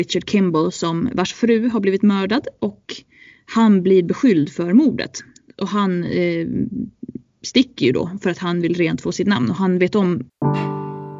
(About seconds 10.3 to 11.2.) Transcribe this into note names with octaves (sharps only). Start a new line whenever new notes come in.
D3 G3 D4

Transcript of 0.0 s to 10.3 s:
Richard Kimball som vars fru har blivit mördad och han blir beskylld för mordet. Och han sticker ju då för att han vill rent få sitt namn och han vet om,